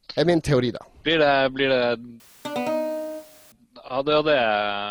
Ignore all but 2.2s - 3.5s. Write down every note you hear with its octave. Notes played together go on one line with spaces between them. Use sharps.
D4
B3
D#4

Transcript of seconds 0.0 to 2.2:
Det er min teori, da. Blir det, blir det